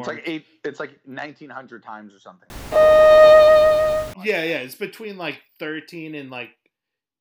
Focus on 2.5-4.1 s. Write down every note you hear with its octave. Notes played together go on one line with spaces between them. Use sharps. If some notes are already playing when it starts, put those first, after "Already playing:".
D#5